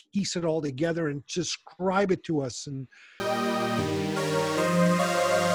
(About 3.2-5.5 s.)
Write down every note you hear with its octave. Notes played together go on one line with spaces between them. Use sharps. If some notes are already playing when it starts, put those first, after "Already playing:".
Already playing: A#2 G3 D#5 G5
D#5 G5
G2 D#3 G3
A#4 C#5
G2 F3 C5 D#5
C#5 F5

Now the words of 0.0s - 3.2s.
piece it all together and describe it to us in